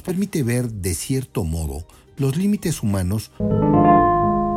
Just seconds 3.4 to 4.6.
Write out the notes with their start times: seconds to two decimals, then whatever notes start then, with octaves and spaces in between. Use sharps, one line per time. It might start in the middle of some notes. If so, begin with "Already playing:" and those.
Already playing: G#1 G#2 F3 G#3 B4
3.51 G#1 A4
3.62 D4
3.73 G#2 F3 G#3 F4
3.85 F4
3.96 G#1
4.20 G#2 G#3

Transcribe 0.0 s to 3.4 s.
permite ver de cierto modo los límites humanos